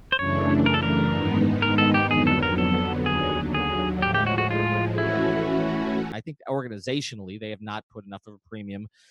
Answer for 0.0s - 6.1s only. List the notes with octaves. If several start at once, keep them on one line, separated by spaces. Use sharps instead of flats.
C5
F#2 C#3 E3 A3 D4 C#5
A#4
A4
A#4
G#2 D#3 G#3 B3 D#4
A#4
A4
G4
F2 D3 F#3 B3 G#4
A4
A#4
A4
D#2 D3 F#3 G#4
G#4
A2 F3 G#3 G4
G4
F#4
F#4
F4
E3 A3 C#4 E4 F#4